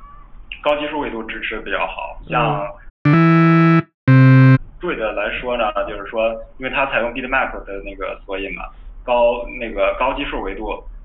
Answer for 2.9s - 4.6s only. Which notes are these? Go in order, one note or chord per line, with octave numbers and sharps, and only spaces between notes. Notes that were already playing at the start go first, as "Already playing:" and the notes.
D3
E3
C3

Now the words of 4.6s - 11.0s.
对的来说呢，就是说，因为它采用 Bitmap 的那个索引嘛，高那个高基数维度，